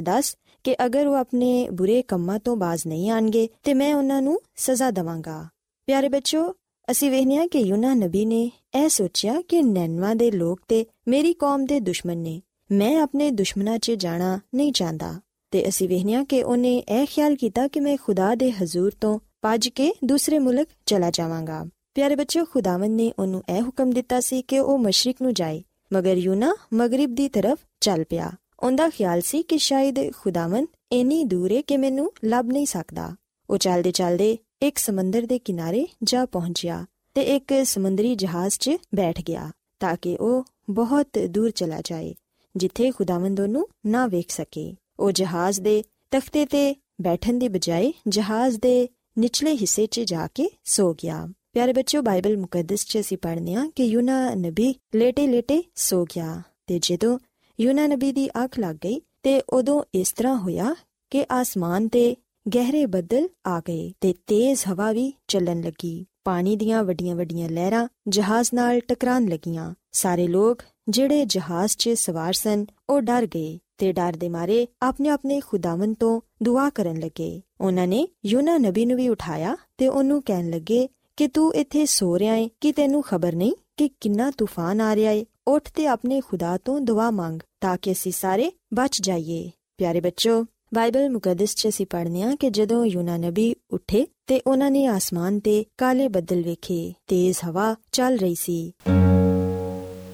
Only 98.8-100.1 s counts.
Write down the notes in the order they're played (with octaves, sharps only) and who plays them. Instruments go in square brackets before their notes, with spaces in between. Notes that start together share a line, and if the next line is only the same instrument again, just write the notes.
[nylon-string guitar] F#2 C#4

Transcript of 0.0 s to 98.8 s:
ਇਹ ਦੱਸ ਕਿ ਅਗਰ ਉਹ ਆਪਣੇ ਬੁਰੇ ਕੰਮਾਂ ਤੋਂ ਬਾਜ਼ ਨਹੀਂ ਆਣਗੇ, ਤੇ ਮੈਂ ਉਹਨਾਂ ਨੂੰ ਸਜ਼ਾ ਦਵਾਂਗਾ। ਪਿਆਰੇ ਬੱਚੋ ਅਸੀਂ ਵੇਖਿਆ ਕਿ ਯੂਨਾ ਨਬੀ ਨੇ ਇਹ ਸੋਚਿਆ ਕਿ ਨੈਨਵਾ ਦੇ ਲੋਕ ਤੇ ਮੇਰੀ ਕੌਮ ਦੇ ਦੁਸ਼ਮਣ ਨੇ। ਮੈਂ ਆਪਣੇ ਦੁਸ਼ਮਣਾਂ 'ਚ ਜਾਣਾ ਨਹੀਂ ਚਾਹੁੰਦਾ। ਤੇ ਅਸੀਂ ਵੇਖਿਆ ਕਿ ਉਹਨੇ ਇਹ ਖਿਆਲ ਕੀਤਾ ਕਿ ਮੈਂ ਖੁਦਾ ਦੇ ਹਜ਼ੂਰ ਤੋਂ ਭੱਜ ਕੇ ਦੂਸਰੇ ਮੁਲਕ ਚਲਾ ਜਾਵਾਂਗਾ। ਪਿਆਰੇ ਬੱਚੋ ਖੁਦਾਵੰਦ ਨੇ ਉਹਨੂੰ ਇਹ ਹੁਕਮ ਦਿੱਤਾ ਸੀ ਕਿ ਉਹ ਮਸ਼ਰਕ ਨੂੰ ਜਾਏ, ਮਗਰ ਯੂਨਾ ਮਗਰਿਬ ਦੀ ਤਰਫ ਚੱਲ ਪਿਆ। ਉਹਦਾ ਖਿਆਲ ਸੀ ਕਿ ਸ਼ਾਇਦ ਖੁਦਾਵੰਦ ਇੰਨੀ ਦੂਰ ਹੈ ਕਿ ਮੈਨੂੰ ਲੱਭ ਨਹੀਂ ਸਕਦਾ। ਉਹ ਚੱਲਦੇ ਚੱਲਦੇ ਇੱਕ ਸਮੁੰਦਰ ਦੇ ਕਿਨਾਰੇ ਜਾ ਪਹੁੰਚਿਆ ਤੇ ਇੱਕ ਸਮੁੰਦਰੀ ਜਹਾਜ਼ 'ਚ ਬੈਠ ਗਿਆ ਤਾਂ ਕਿ ਉਹ ਬਹੁਤ ਦੂਰ ਚਲਾ ਜਾਏ, ਜਿੱਥੇ ਖੁਦਾਵੰਦ ਉਹਨੂੰ ਨਾ ਵੇਖ ਸਕੇ। ਉਹ ਜਹਾਜ਼ ਦੇ ਤਖਤੇ ਤੇ ਬੈਠਣ ਦੀ ਬਜਾਏ ਜਹਾਜ਼ ਦੇ ਨਿਚਲੇ ਹਿੱਸੇ 'ਚ ਜਾ ਕੇ ਸੋ ਗਿਆ। ਪਿਆਰੇ ਬੱਚਿਓ, ਬਾਈਬਲ ਮੁਕੱਦਸ 'ਚ ਅਸੀਂ ਪੜ੍ਹਨੇ ਆ ਕਿ ਯੂਨਾ ਨਬੀ ਲੇਟੇ-ਲੇਟੇ ਸੋ ਗਿਆ ਤੇ ਜਦੋਂ ਯੂਨਾ ਨਬੀ ਦੀ ਅੱਖ ਲੱਗ ਗਈ ਤੇ ਉਦੋਂ ਇਸ ਤਰ੍ਹਾਂ ਹੋਇਆ ਕਿ ਆਸਮਾਨ ਤੇ ਗਹਿਰੇ ਬੱਦਲ ਆ ਗਏ ਤੇ ਤੇਜ਼ ਹਵਾ ਵੀ ਚੱਲਣ ਲੱਗੀ। ਪਾਣੀ ਦੀਆਂ ਵੱਡੀਆਂ-ਵੱਡੀਆਂ ਲਹਿਰਾਂ ਜਹਾਜ਼ ਨਾਲ ਟਕਰਾਉਣ ਲੱਗੀਆਂ। ਸਾਰੇ ਲੋਕ ਜਿਹੜੇ ਜਹਾਜ਼ 'ਚ ਸਵਾਰ ਸਨ, ਉਹ ਡਰ ਗਏ ਤੇ ਡਰ ਦੇ ਮਾਰੇ ਆਪਣੇ ਆਪਣੇ ਖੁਦਾਵੰਦ ਤੋਂ ਦੁਆ ਕਰਨ ਲੱਗੇ। ਉਹਨਾਂ ਨੇ ਯੂਨਾ ਨਬੀ ਨੂੰ ਵੀ ਉਠਾਇਆ ਤੇ ਉਹਨੂੰ ਕਹਿਣ ਲੱਗੇ ਕਿ ਤੂੰ ਇੱਥੇ ਸੋ ਰਿਹਾ ਹੈ ਕਿ ਤੈਨੂੰ ਖਬਰ ਨਹੀਂ ਕਿ ਕਿੰਨਾ ਤੂਫਾਨ ਆ ਰਿਹਾ ਹੈ ਉੱਠ ਤੇ ਆਪਣੇ ਖੁਦਾ ਤੋਂ ਦੁਆ ਮੰਗ ਤਾਂ ਕਿ ਅਸੀਂ ਸਾਰੇ ਬਚ ਜਾਈਏ। ਪਿਆਰੇ ਬੱਚੋ, ਬਾਈਬਲ ਮੁਕੱਦਸ 'ਚ ਅਸੀਂ ਪੜ੍ਹਨੇ ਆ ਕਿ ਜਦੋਂ ਯੂਨਾ ਨਬੀ ਉੱਠੇ ਤੇ ਉਹਨਾਂ ਨੇ ਆਸਮਾਨ ਤੇ ਕਾਲੇ ਬੱਦਲ ਵੇਖੇ, ਤੇਜ਼ ਹਵਾ ਚੱਲ ਰਹੀ ਸੀ